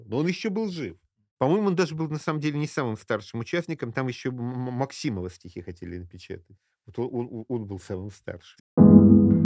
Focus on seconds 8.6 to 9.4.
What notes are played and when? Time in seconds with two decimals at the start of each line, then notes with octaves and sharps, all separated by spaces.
8.78 D2 G2 E3 G#3 A#3 B3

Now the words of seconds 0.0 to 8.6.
Но он еще был жив. По-моему, он даже был на самом деле не самым старшим участником. Там еще Максимова стихи хотели напечатать. Вот он, он, был самым старшим.